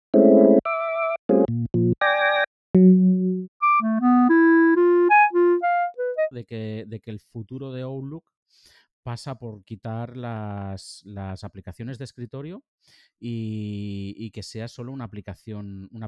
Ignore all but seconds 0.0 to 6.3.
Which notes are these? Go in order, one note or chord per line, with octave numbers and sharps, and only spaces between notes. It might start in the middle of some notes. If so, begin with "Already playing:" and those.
G#3 A3 C4 C#4 E4
E5 D6
G3 A3 C4 C#4 F4 G#4
A#2
A#2 F3
D5 G5 G#5 D6 A#6
F#3
D6
A3
B3
E4
F4
G#5
F4
F5
B4
D#5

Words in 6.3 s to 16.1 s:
de que, de que el futuro de Outlook pasa por quitar las, las aplicaciones de escritorio y, y, que sea solo una aplicación, una